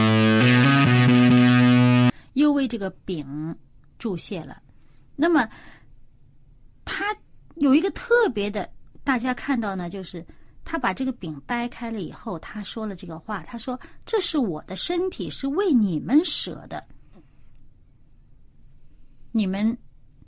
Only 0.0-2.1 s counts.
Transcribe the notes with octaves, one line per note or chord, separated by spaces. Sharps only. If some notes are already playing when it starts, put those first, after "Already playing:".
Already playing: A2
B2
C#3
B2
B2
B2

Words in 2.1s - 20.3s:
又为这个饼注泻了。那么他有一个特别的，大家看到呢，就是。他把这个饼掰开了以后，他说了这个话：“他说这是我的身体，是为你们舍的。你们